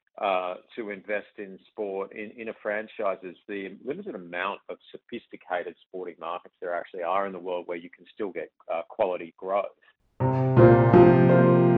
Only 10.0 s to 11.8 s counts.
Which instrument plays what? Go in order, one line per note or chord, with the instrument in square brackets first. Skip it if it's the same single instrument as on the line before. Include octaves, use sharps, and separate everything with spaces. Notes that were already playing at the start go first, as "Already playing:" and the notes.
[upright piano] C3
[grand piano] A#2 [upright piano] A#3 F4 C5
[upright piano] C3 [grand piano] F3
[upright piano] A#3 F4 C5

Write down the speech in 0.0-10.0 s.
uh, to invest in sport in, in a franchises, the limited amount of sophisticated sporting markets there actually are in the world where you can still get uh, quality growth.